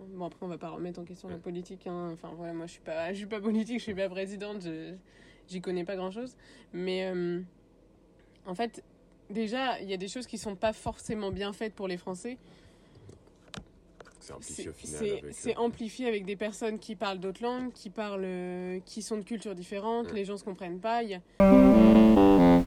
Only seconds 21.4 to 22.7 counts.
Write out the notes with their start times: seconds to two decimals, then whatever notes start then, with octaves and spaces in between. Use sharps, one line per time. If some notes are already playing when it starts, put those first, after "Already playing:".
Already playing: G3
21.51 C3
21.73 A2
21.94 A2
22.16 G2
22.37 F2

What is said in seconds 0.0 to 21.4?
Bon, après, on va pas remettre en question la politique. Hein. Enfin, voilà, moi, je suis pas, je suis pas politique, je suis pas présidente, j'y connais pas grand-chose. Mais euh, en fait, déjà, il y a des choses qui sont pas forcément bien faites pour les Français. C'est amplifié au final. C'est amplifié avec des personnes qui parlent d'autres langues, qui parlent, euh, qui sont de cultures différentes. Les gens se comprennent pas. Il y a